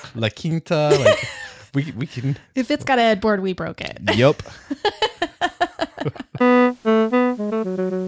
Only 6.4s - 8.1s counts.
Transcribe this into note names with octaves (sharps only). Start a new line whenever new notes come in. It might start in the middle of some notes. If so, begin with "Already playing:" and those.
Already playing: B3
A3
B3
G#3
A3
F#3
F#3
F#3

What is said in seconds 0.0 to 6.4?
La Quinta. Like we we can. If it's got a headboard, we broke it. Yup.